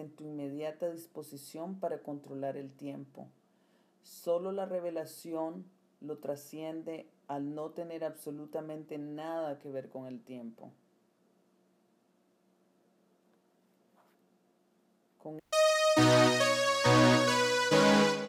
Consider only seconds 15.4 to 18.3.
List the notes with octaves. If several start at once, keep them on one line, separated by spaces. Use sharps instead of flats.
D#5
B2 B3 D#4 D#5
C#5
B2 B3 D#4
B4
D#3 G#3 C#4 B4